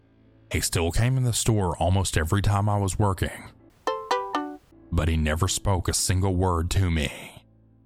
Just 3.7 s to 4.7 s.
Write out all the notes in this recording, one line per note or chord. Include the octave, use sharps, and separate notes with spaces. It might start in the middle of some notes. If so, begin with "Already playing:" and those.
A4 C5
G4 B4
D4 F#4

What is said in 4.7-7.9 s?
but he never spoke a single word to me.